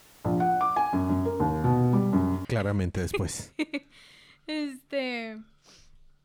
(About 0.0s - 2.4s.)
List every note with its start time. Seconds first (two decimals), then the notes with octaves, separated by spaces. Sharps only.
0.25 A#1
0.40 F#5
0.61 D6
0.76 G#5
0.93 F#2
1.09 F#2
1.25 A#4
1.40 D#2
1.64 B2
1.93 G3
2.13 F#2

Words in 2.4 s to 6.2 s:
claramente después. Este...